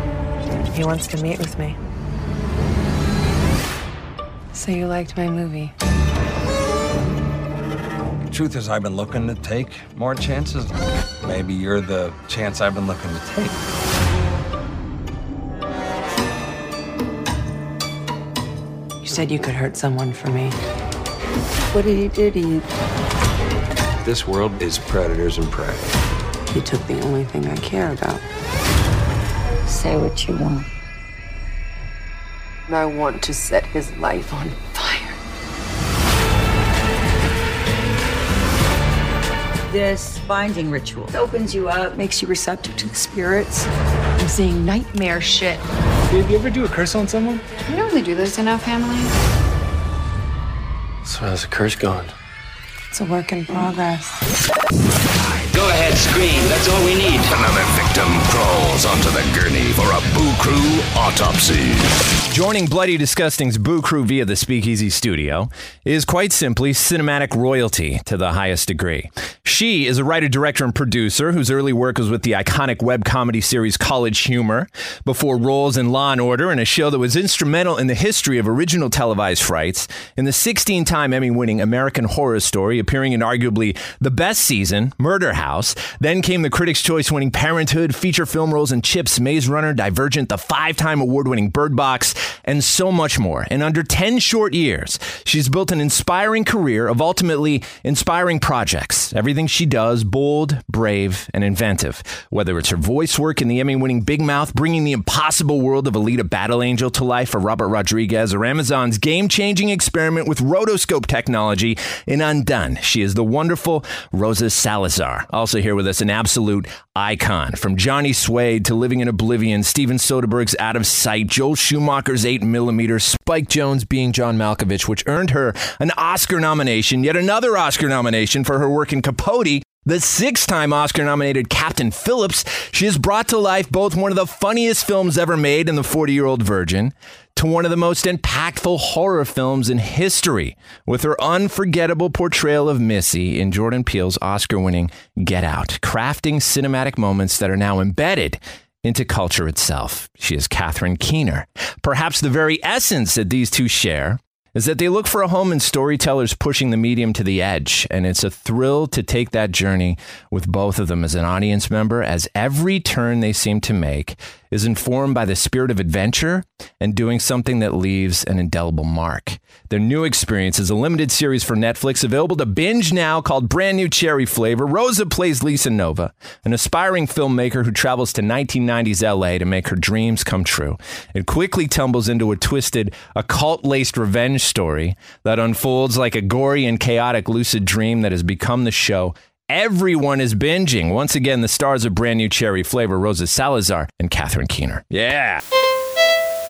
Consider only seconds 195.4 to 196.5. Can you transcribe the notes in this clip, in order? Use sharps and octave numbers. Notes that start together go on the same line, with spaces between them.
C5
E5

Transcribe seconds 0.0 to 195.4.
He wants to meet with me. So you liked my movie? Truth is, I've been looking to take more chances. Maybe you're the chance I've been looking to take. You said you could hurt someone for me. What did he do to you? This world is predators and prey. You took the only thing I care about. Say what you want. I want to set his life on This binding ritual opens you up, makes you receptive to the spirits. I'm seeing nightmare shit. Did you ever do a curse on someone? We don't really do this in our family. So how's the curse going? It's a work in progress. Go ahead, scream. That's all we need. Another victim crawls onto the gurney for a Boo Crew autopsy. Joining Bloody Disgusting's Boo Crew via the Speakeasy Studio is quite simply cinematic royalty to the highest degree. She is a writer, director, and producer whose early work was with the iconic web comedy series College Humor, before roles in Law and Order and a show that was instrumental in the history of original televised frights, in the 16 time Emmy winning American Horror Story, appearing in arguably the best season, Murder House. Then came the Critics' Choice winning Parenthood, feature film roles in Chips, Maze Runner, Divergent, the five time award winning Bird Box, and so much more. In under 10 short years, she's built an inspiring career of ultimately inspiring projects. Everything she does, bold, brave, and inventive. Whether it's her voice work in the Emmy winning Big Mouth, bringing the impossible world of Alita Battle Angel to life for Robert Rodriguez, or Amazon's game changing experiment with rotoscope technology in Undone. She is the wonderful Rosa Salazar. Also here with us, an absolute icon. From Johnny Suede to Living in Oblivion, Steven Soderbergh's Out of Sight, Joel Schumacher's 8mm, Spike Jonze being John Malkovich, which earned her an Oscar nomination, yet another Oscar nomination for her work in Capote The six time Oscar nominated Captain Phillips, she has brought to life both one of the funniest films ever made in The 40 Year Old Virgin to one of the most impactful horror films in history with her unforgettable portrayal of Missy in Jordan Peele's Oscar winning Get Out, crafting cinematic moments that are now embedded into culture itself. She is Catherine Keener. Perhaps the very essence that these two share is that they look for a home in storytellers pushing the medium to the edge. And it's a thrill to take that journey with both of them as an audience member, as every turn they seem to make is informed by the spirit of adventure and doing something that leaves an indelible mark. Their new experience is a limited series for Netflix available to binge now called Brand New Cherry Flavor. Rosa plays Lisa Nova, an aspiring filmmaker who travels to 1990s LA to make her dreams come true. It quickly tumbles into a twisted, occult laced revenge story that unfolds like a gory and chaotic lucid dream that has become the show Everyone is binging. Once again, the stars of brand new cherry flavor, Rosa Salazar and Catherine Keener. Yeah.